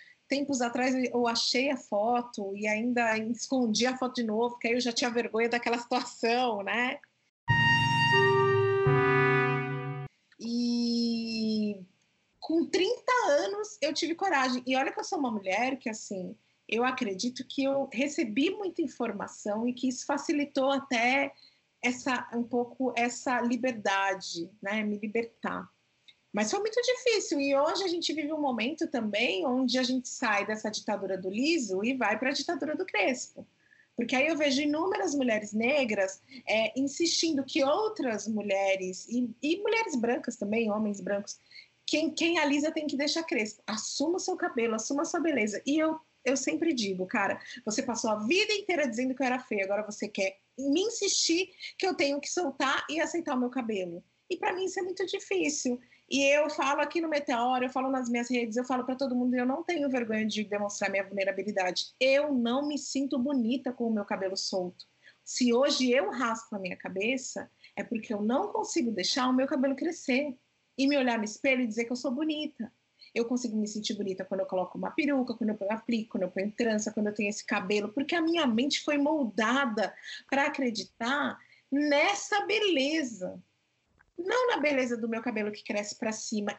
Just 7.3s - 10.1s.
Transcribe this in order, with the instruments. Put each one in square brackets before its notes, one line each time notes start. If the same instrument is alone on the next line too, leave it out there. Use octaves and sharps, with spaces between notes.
[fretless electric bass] A2 C3 D#3 [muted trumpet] A#5
[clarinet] G4
[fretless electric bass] C#3 [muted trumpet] B3